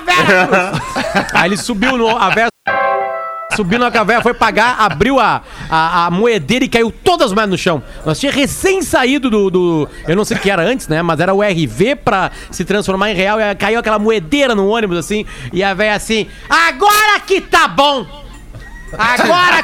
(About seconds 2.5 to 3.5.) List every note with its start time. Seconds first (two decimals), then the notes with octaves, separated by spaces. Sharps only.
2.67 G4 C5 C#5 E5 G5
3.01 E5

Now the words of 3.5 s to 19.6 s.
subiu, na hora que a véia foi pagar, abriu a, a, a moedeira e caiu todas as moedas no chão. Nós tinha recém saído do, do. Eu não sei o que era antes, né? Mas era o RV pra se transformar em real. E caiu aquela moedeira no ônibus assim. E a véia assim, agora que tá bom! Agora,